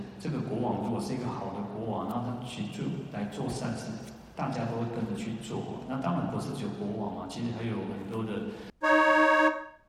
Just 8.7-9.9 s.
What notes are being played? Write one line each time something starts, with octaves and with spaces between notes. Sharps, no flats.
D#4 C#5